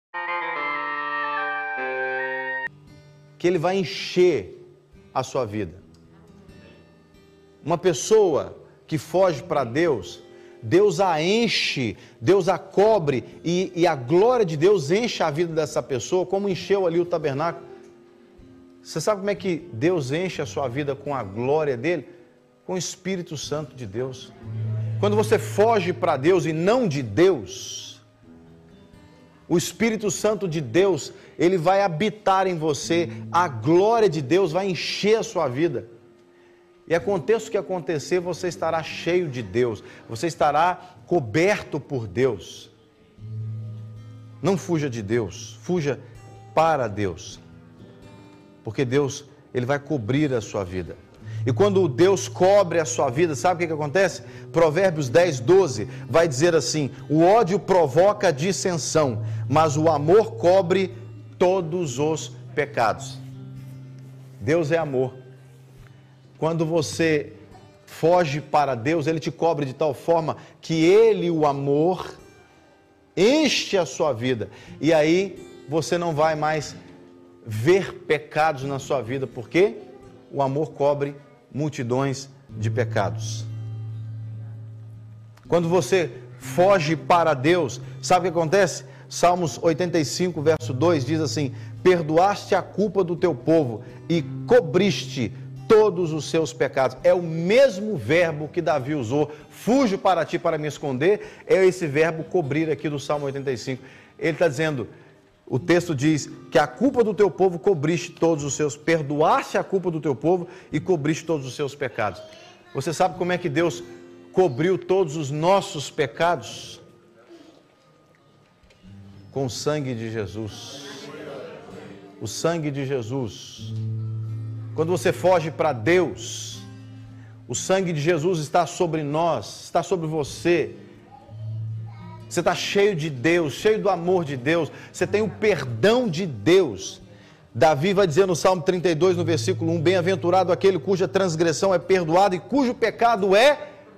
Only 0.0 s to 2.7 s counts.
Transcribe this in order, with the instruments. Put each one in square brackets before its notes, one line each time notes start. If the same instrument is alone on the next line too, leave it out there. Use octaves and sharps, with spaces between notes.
[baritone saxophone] F3 [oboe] A#5
[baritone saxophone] F3 [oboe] C6
[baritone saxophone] E3 [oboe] A#5
[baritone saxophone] D3 [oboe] C6
[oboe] A#5
A#5
A#5
A5
G5
[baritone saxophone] C3
[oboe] A#5